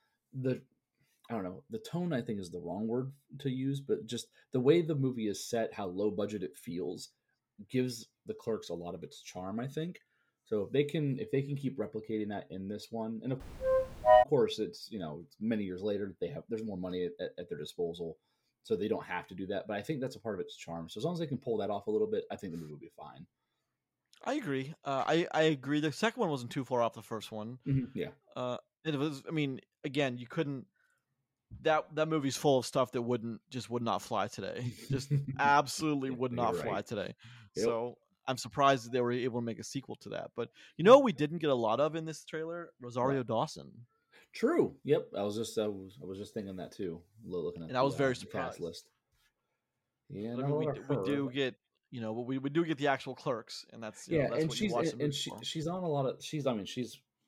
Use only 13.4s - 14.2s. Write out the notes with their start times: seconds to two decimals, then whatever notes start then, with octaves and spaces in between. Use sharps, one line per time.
13.60 C5
14.04 D#5 F#5 B5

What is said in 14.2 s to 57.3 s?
course it's you know it's many years later they have there's more money at, at, their disposal, so they don't have to do that. But I think that's a part of its charm. So as long as they can pull that off a little bit, I think the movie will be fine. I agree. Uh, I I agree. The second one wasn't too far off the first one. Yeah, Uh, it was. I mean, again, you couldn't. That that movie's full of stuff that wouldn't just would not fly today. Just absolutely would not right. fly today. Yep. So I'm surprised that they were able to make a sequel to that. But you know, what we didn't get a lot of in this trailer Rosario Dawson. true. Yep, I was just I was, I was just thinking that too. Looking at And I was very uh, the cast surprised. list. Yeah, I mean, we, lot we do get you know, we, we do get the actual clerks, and that's you know, yeah, that's and what she's and, and she she's on a lot of she's I mean she's